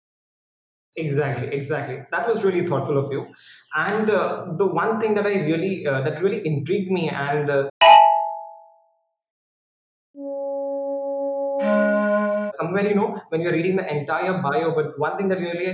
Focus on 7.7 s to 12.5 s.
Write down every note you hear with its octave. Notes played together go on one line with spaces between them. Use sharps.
E5 G#5 A5 B5 A#6
C#4
G#3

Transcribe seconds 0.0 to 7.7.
Exactly, exactly. That was really thoughtful of you. And uh, the one thing that I really uh, that really intrigued me, and uh,